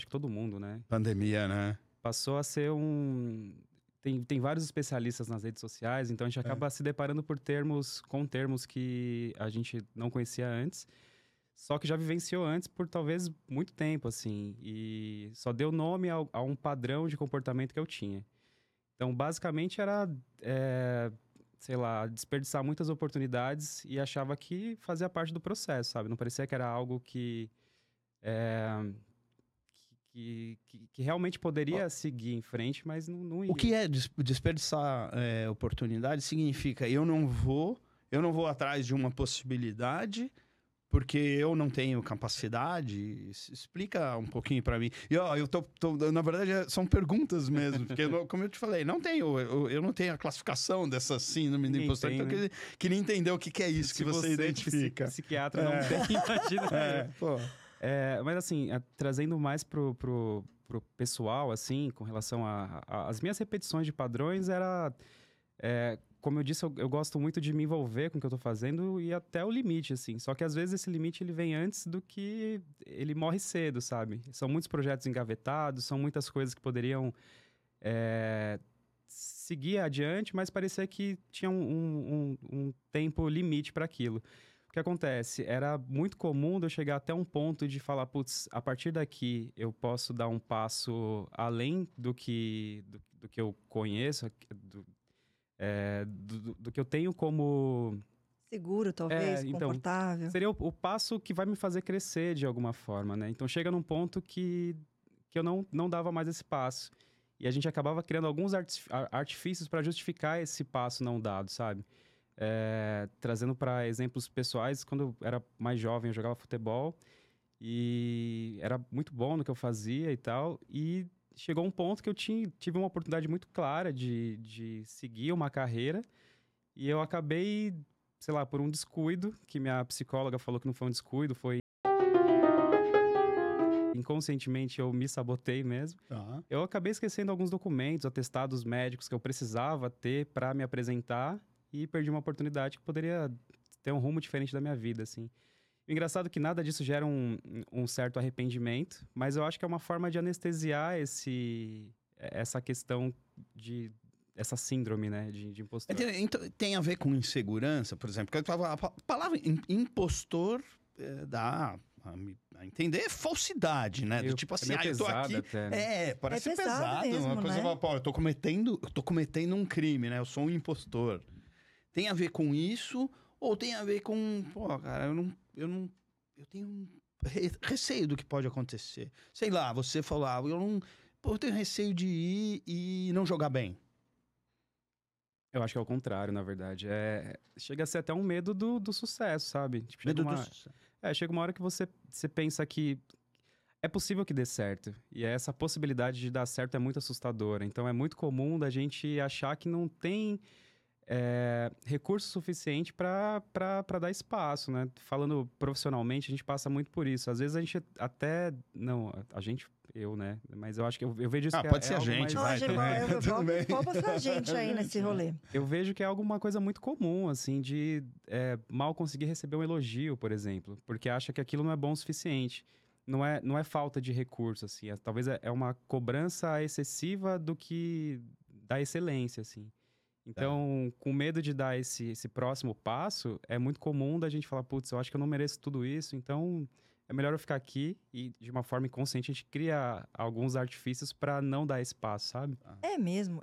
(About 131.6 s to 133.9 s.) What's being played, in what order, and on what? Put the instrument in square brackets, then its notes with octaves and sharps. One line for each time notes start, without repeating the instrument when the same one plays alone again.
[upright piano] G4
F#4
F4
E4
D#4
D#4
G#4
G#4
G4
F4
E4